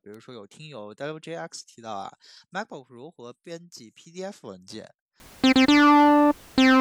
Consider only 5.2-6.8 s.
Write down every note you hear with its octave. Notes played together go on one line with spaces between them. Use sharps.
C4
C4
D4
C4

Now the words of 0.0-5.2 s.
比如说有听友 WJX 提到啊，MacBook 如何编辑 PDF 文件？